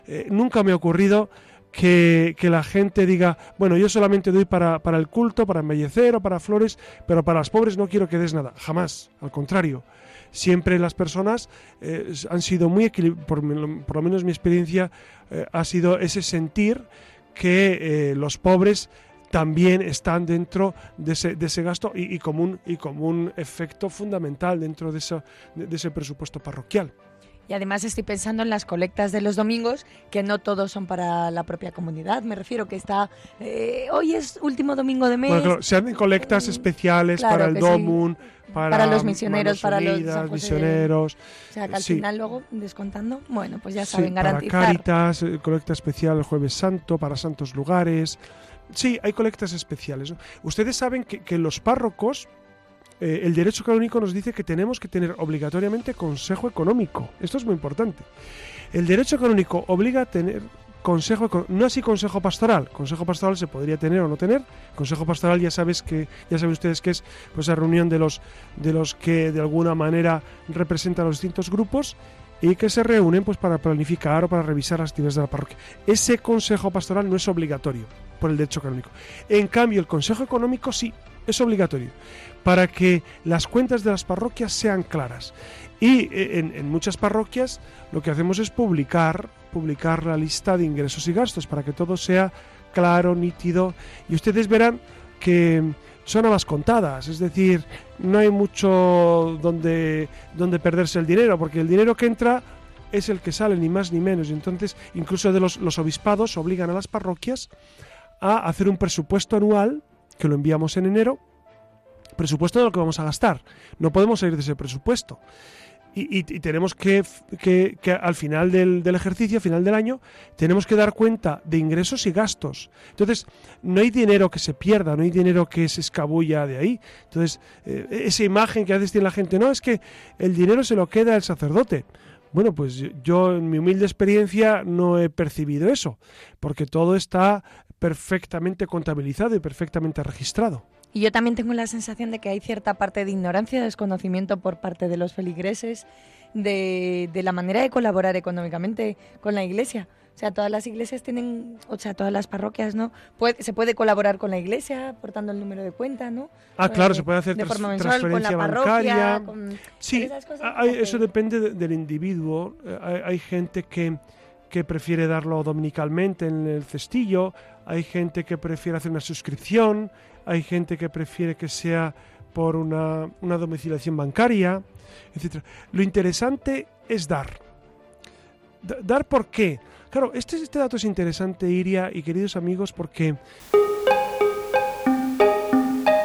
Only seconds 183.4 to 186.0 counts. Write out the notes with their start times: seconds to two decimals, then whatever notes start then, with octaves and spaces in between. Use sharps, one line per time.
183.54 G#4
183.87 C5 G#5
184.21 G#4
184.54 C5 G#5
184.86 C4
185.20 G#4 D#5 G#5
185.53 C4
185.86 D#5 G#5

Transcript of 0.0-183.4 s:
nunca me ha ocurrido que, la gente diga, bueno, yo solamente doy para, para, el culto, para embellecer o para flores, pero para los pobres no quiero que des nada. Jamás, al contrario. Siempre las personas eh, han sido muy equilibradas, por, lo menos mi experiencia eh, ha sido ese sentir que eh, los pobres también están dentro de ese, de ese gasto y, como un, y como un efecto fundamental dentro de, eso, de ese presupuesto parroquial. Y además estoy pensando en las colectas de los domingos, que no todos son para la propia comunidad. Me refiero que está. Eh, hoy es último domingo de mes. Bueno, claro, se hacen colectas mm, especiales para el Domun, para, los misioneros, para los misioneros. O sea, que al final luego, descontando, bueno, pues ya saben garantizar. Para Cáritas, eh, colecta especial el Jueves Santo, para santos lugares. Sí, hay colectas especiales. Ustedes saben que, que los párrocos eh, el derecho canónico nos dice que tenemos que tener obligatoriamente consejo económico. Esto es muy importante. El derecho canónico obliga a tener consejo no así consejo pastoral. Consejo pastoral se podría tener o no tener. Consejo pastoral ya sabes que ya saben ustedes que es pues la reunión de los de los que de alguna manera representan los distintos grupos y que se reúnen pues para planificar o para revisar las actividades de la parroquia. Ese consejo pastoral no es obligatorio por el derecho canónico. En cambio, el consejo económico sí es obligatorio para que las cuentas de las parroquias sean claras. Y eh, en, muchas parroquias lo que hacemos es publicar, publicar la lista de ingresos y gastos para que todo sea claro, nítido. Y ustedes verán que son a contadas, es decir, no hay mucho donde, donde perderse el dinero, porque el dinero que entra es el que sale, ni más ni menos. Y entonces, incluso de los, los obispados obligan a las parroquias a hacer un presupuesto anual, que lo enviamos en enero, presupuesto de lo que vamos a gastar. No podemos salir de ese presupuesto. Y, tenemos que, que, al final del, del, ejercicio, al final del año, tenemos que dar cuenta de ingresos y gastos. Entonces, no hay dinero que se pierda, no hay dinero que se escabulla de ahí. Entonces, eh, esa imagen que a veces tiene la gente, no, es que el dinero se lo queda el sacerdote. Bueno, pues yo en mi humilde experiencia no he percibido eso, porque todo está perfectamente contabilizado y perfectamente registrado. Y yo también tengo la sensación de que hay cierta parte de ignorancia, desconocimiento por parte de los feligreses de, la manera de colaborar económicamente con la iglesia. O sea, todas las iglesias tienen, o sea, todas las parroquias, ¿no? se puede colaborar con la iglesia aportando el número de cuenta, ¿no? Ah, claro, se puede hacer de forma transferencia bancaria. sí, eso depende del individuo. Eh, hay, gente que, que prefiere darlo dominicalmente en el cestillo, hay gente que prefiere hacer una suscripción, hay gente que prefiere que sea por una, domiciliación bancaria, etc. Lo interesante es dar. ¿Dar por qué? Claro, este, este dato es interesante, Iria y queridos amigos, porque,